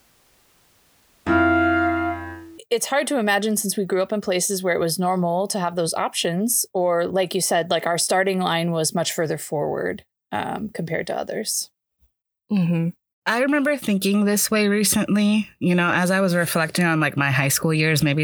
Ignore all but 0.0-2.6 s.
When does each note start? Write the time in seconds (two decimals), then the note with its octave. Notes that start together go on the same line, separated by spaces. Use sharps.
1.26 F2 E4 F5